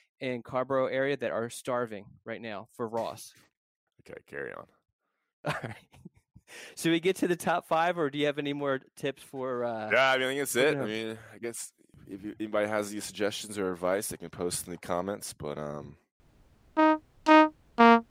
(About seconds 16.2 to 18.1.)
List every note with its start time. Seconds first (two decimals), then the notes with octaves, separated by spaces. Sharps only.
16.77 D#4
17.28 D#4
17.79 A#3